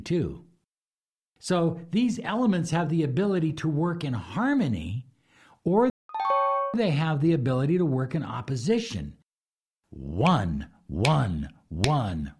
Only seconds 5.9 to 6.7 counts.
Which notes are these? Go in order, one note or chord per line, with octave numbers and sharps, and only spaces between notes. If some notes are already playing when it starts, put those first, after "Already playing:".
D#6
A5
G5
C#6
C#5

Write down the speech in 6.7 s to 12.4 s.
they have the ability to work in opposition. One, one, one,